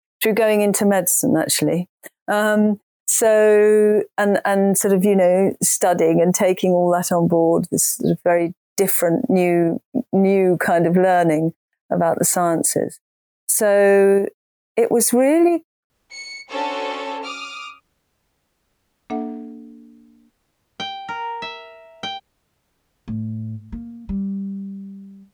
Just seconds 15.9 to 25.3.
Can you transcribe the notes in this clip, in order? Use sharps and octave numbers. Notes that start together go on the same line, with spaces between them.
C#7
C#4 D4 F#4 A4 C5 C#5
D6 D#6 F6
A#3 D4 A4 E5 F#5
G5
A#4
E5
G5
A2
A#3
G3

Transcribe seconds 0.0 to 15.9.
through going into medicine, actually. Um, so, and, and sort of, you know, studying and taking all that on board, this sort of very different new, new kind of learning about the sciences. So it was really